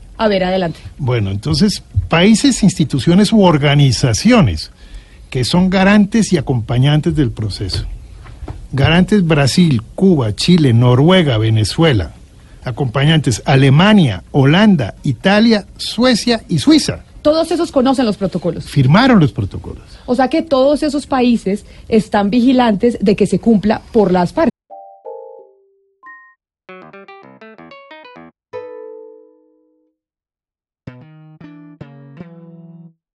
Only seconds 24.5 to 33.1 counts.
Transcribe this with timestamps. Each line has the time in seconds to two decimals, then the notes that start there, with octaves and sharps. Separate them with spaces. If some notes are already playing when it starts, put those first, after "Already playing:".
24.70 D5 E5 F5 G5
25.05 A4 A#4 C5 D#5 G#5 A5
25.39 G4
26.03 C6 A#6
26.69 F#3
26.82 D#2
26.93 G3
27.08 G4
27.23 C2
27.41 A3
27.58 E2
27.71 C#5
27.91 D#4
28.05 B4
28.16 E2
28.53 D#4 A4 B4
30.87 B2
31.01 D#3
31.41 E3 D4
31.81 C#3 A#3
32.20 E3 F#3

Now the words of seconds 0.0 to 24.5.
a ver, adelante. Bueno, entonces, países, instituciones u organizaciones que son garantes y acompañantes del proceso. Garantes Brasil, Cuba, Chile, Noruega, Venezuela. Acompañantes Alemania, Holanda, Italia, Suecia y Suiza. Todos esos conocen los protocolos. Firmaron los protocolos. O sea que todos esos países están vigilantes de que se cumpla por las partes.